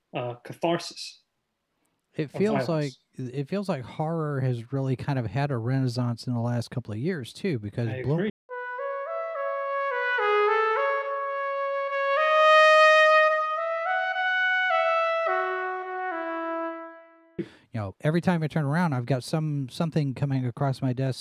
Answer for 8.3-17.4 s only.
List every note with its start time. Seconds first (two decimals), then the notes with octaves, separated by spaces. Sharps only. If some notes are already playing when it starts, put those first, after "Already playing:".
8.50 B4
8.79 C#5
9.07 E5
9.36 C#5
9.91 B4
10.19 G#4
10.48 A4
10.77 C#5
11.04 C#5
11.90 C#5
12.17 D#5
13.30 D#5
13.58 E5
13.86 F#5
14.15 F#5
14.71 E5
15.28 F#4
15.84 F#4
16.12 E4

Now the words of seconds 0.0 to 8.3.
uh, catharsis. it feels like it feels like horror has really kind of had a renaissance in the last couple of years too because agree.